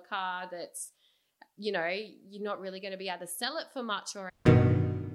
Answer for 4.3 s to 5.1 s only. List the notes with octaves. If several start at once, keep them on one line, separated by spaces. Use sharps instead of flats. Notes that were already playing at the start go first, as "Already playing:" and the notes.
A1 G2 B2 D#3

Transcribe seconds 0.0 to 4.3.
car that's, you know, you're not really going to be able to sell it for much or